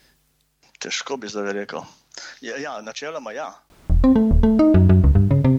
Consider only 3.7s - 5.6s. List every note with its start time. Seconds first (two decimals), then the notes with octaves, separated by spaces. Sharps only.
3.90 E1
4.04 C4
4.16 A3
4.31 D1
4.43 A3
4.59 D#4
4.74 F#2
4.89 F#2
5.04 C#2
5.15 G2
5.31 C#3
5.44 C3